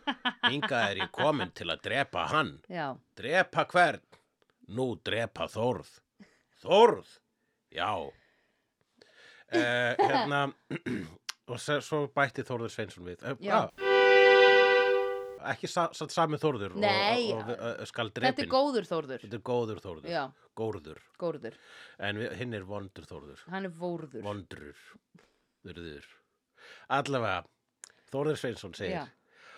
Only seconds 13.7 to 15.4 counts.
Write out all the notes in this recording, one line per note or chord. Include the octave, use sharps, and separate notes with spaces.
G4 B4